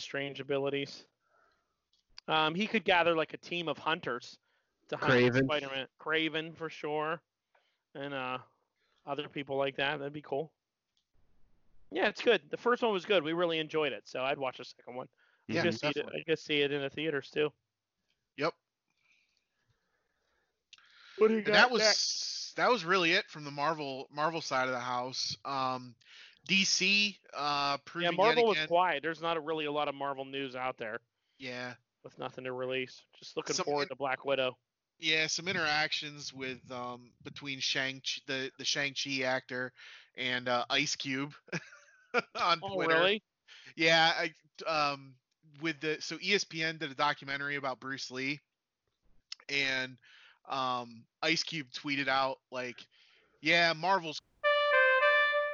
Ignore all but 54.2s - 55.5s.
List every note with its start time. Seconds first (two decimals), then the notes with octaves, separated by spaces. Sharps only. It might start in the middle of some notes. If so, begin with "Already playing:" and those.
54.44 D5
54.73 C5
55.01 D5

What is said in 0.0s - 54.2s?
strange abilities. Um, he could gather like a team of hunters to hunt Kraven. Spider-Man. Kraven for sure, and uh, other people like that. That'd be cool. Yeah, it's good. The first one was good. We really enjoyed it, so I'd watch the second one. Yeah, I'd go see it. definitely. I'd see it in the theaters too. Yep. What do you And that was that was really it from the Marvel Marvel side of the house. Um, DC uh, yeah, Marvel yet was quiet. There's not a, really a lot of Marvel news out there Yeah, with nothing to release. Just looking Some- forward to Black Widow. yeah, some interactions with um between Shang the the Shang Chi actor and uh, Ice Cube on Oh, Twitter. really? Yeah, I, um, with the so ESPN did a documentary about Bruce Lee, and um, Ice Cube tweeted out like, "Yeah, Marvel's